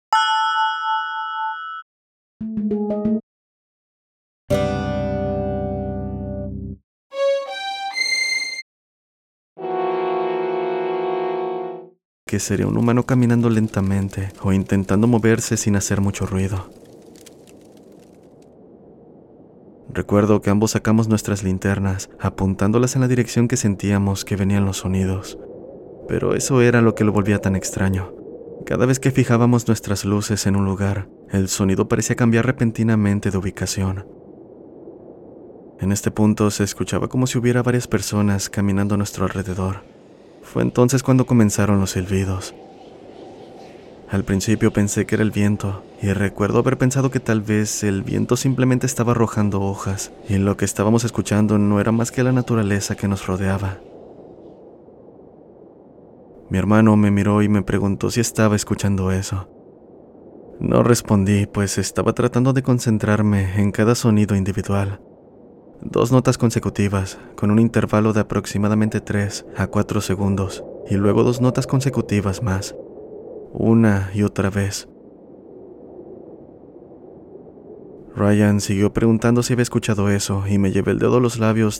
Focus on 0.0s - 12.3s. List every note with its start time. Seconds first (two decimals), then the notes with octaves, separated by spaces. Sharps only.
0.13 A5 E6 F#6
2.41 A3
2.57 G#3
2.71 G#4
2.90 D#5
3.05 A3
4.50 C#2 G2 C3 G3 B3 D4
7.14 C#5
7.48 G5
7.93 C7
9.59 E3 F3 A#3 F#4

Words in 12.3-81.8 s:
que sería un humano caminando lentamente o intentando moverse sin hacer mucho ruido. Recuerdo que ambos sacamos nuestras linternas, apuntándolas en la dirección que sentíamos que venían los sonidos. Pero eso era lo que lo volvía tan extraño. Cada vez que fijábamos nuestras luces en un lugar, el sonido parecía cambiar repentinamente de ubicación. En este punto se escuchaba como si hubiera varias personas caminando a nuestro alrededor. Fue entonces cuando comenzaron los silbidos. Al principio pensé que era el viento, y recuerdo haber pensado que tal vez el viento simplemente estaba arrojando hojas, y lo que estábamos escuchando no era más que la naturaleza que nos rodeaba. Mi hermano me miró y me preguntó si estaba escuchando eso. No respondí, pues estaba tratando de concentrarme en cada sonido individual. Dos notas consecutivas, con un intervalo de aproximadamente 3 a 4 segundos, y luego dos notas consecutivas más, una y otra vez. Ryan siguió preguntando si había escuchado eso y me llevé el dedo a los labios